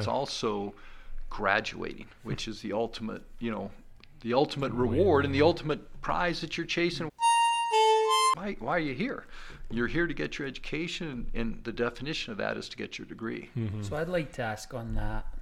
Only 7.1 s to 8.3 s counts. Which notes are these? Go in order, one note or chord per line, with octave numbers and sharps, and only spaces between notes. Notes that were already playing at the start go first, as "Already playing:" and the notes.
A#5
A4
C6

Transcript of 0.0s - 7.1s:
It's also graduating, which is the ultimate, you know, the ultimate reward and the ultimate prize that you're chasing.